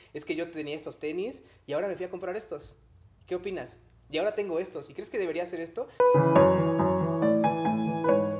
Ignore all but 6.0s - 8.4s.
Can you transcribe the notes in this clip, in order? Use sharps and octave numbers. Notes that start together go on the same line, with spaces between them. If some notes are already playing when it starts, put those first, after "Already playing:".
Already playing: B4
C#3 E3
F#2 C#5
E3
F#2
E3
A2 D5
E3 G#5
A2 G#5
E3
B4
G#2 C#5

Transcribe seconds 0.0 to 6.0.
Es que yo tenía estos tenis y ahora me fui a comprar estos. ¿Qué opinas? Y ahora tengo estos. ¿Y crees que debería hacer esto?